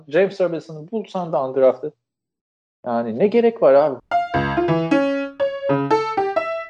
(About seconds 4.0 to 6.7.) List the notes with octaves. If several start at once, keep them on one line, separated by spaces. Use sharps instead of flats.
F5
C#2
F4
E3
C#4
C#5
C#3
A4
G4
E5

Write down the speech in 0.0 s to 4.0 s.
James Robinson'ı bulsan da undrafted. Yani ne gerek var abi?